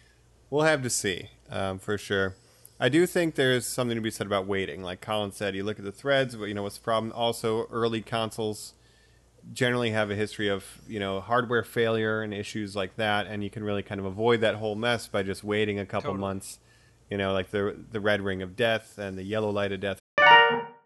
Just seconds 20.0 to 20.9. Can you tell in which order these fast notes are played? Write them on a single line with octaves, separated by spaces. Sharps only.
D5 F#5 A#5 A#4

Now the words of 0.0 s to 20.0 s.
We'll have to see um, for sure. I do think there's something to be said about waiting. Like Colin said, you look at the threads. You know what's the problem? Also, early consoles generally have a history of you know hardware failure and issues like that, and you can really kind of avoid that whole mess by just waiting a couple Totally. months. You know, like the the red ring of death and the yellow light of death